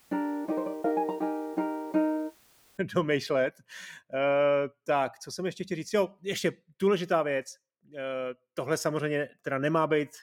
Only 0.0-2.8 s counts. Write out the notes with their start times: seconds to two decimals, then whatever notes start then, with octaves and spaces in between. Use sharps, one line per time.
0.11 D4 G4 A#4
0.48 D#4 G4 A#4 D5
0.57 C5
0.66 D5
0.84 D#4 G4 A#4 F5
0.97 G#5
1.09 A#5
1.20 D#4 G4 A#4 G#5
1.57 D#4 G4 A#4
1.94 D#4 A#4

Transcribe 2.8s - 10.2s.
domýšlet. Uh, tak, co jsem ještě chtěl říct? Jo, ještě důležitá věc, tohle samozřejmě teda nemá být